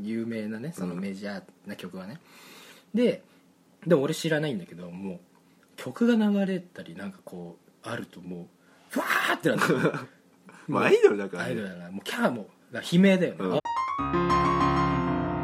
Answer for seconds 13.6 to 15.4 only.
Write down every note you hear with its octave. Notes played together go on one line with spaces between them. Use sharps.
A#5
C6
C#6
C#2 D#6
F3 C6
C#2 C6
C#2 C#6
C#2 C6
F3 C6
C3
G1
C3